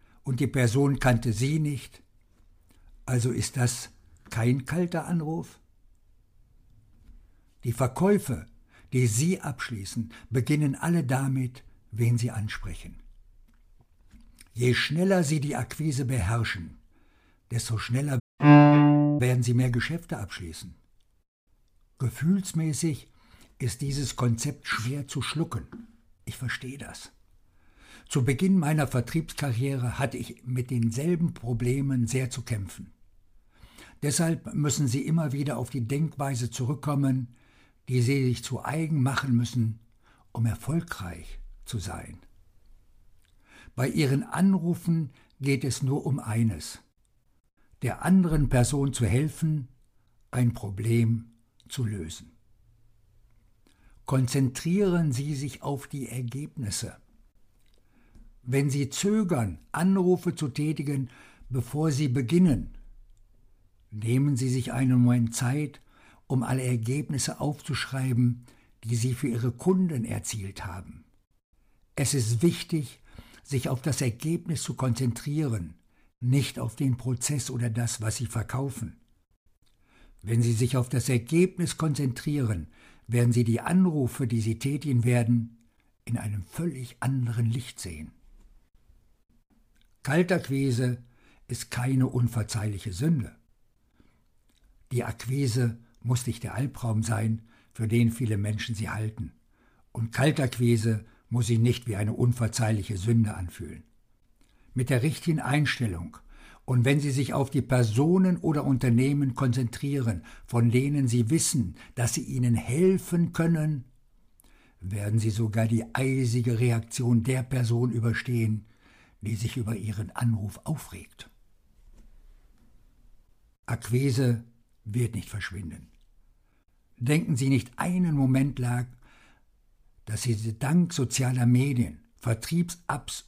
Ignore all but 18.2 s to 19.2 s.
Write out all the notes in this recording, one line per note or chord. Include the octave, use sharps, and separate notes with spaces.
D3